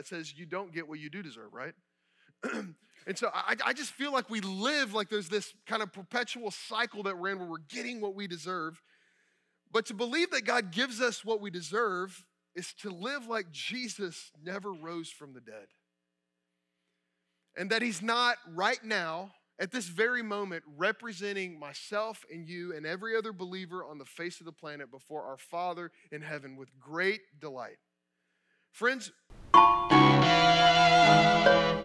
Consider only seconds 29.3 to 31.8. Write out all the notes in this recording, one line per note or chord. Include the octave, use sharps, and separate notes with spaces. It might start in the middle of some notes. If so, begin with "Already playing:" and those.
F4 A5 B5 C#6
C#2 C#4 D#4 E4 F#4 C#6
E3 F5
D#3 G#3 D4
C#5